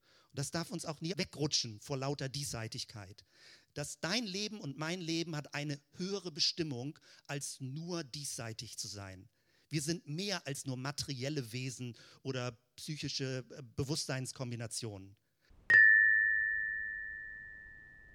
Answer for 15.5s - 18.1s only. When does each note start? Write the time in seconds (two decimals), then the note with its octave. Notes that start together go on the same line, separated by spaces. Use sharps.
15.70 A6 A#6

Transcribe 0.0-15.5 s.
Und das darf uns auch nie wegrutschen vor lauter Diesseitigkeit. Dass dein Leben und mein Leben hat eine höhere Bestimmung, als nur diesseitig zu sein. Wir sind mehr als nur materielle Wesen oder psychische äh, Bewusstseinskombinationen.